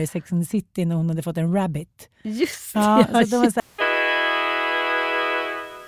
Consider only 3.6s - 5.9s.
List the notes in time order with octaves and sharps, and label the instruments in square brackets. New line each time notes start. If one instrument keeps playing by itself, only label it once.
[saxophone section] E4 F#4 G#4 B4 D#5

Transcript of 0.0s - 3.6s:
i Sex and the City när hon hade fått en rabbit. Just det, Ja, så så